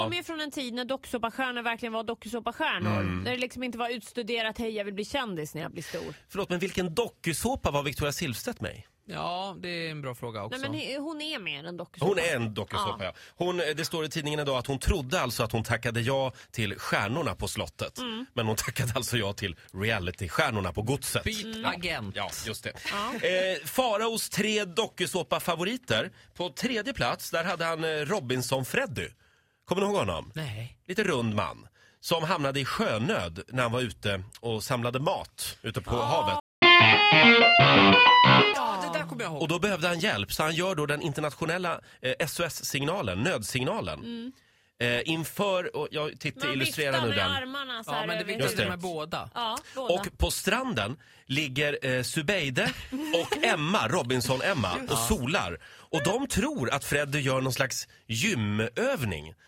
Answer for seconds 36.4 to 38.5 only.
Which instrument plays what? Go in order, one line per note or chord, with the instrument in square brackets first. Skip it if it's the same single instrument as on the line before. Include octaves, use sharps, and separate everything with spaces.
[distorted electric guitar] F4
A2
G#4
D#3
A#3
F5
C#2
G2
B4
B5
C2
G#4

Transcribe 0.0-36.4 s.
kom ju från en tid när dokusåpastjärnor verkligen var dokusåpastjärnor. Mm. Där det liksom inte var utstuderat, hej jag vill bli kändis när jag blir stor. Förlåt, men vilken dokusåpa var Victoria Silvstedt med i? Ja, det är en bra fråga också. Nej men hon är mer än dokusåpa. Hon är en dokusåpa, ja. Hon, eh, det står i tidningen idag att hon trodde alltså att hon tackade ja till stjärnorna på slottet. Mm. Men hon tackade alltså ja till realitystjärnorna på godset. Byt agent. Ja, just det. Eh, Faraos tre dokusåpa-favoriter. På tredje plats, där hade han eh, Robinson-Freddy. Kommer ni ihåg honom? Nej. Lite rund man. Som hamnade i sjönöd när han var ute och samlade mat ute på havet.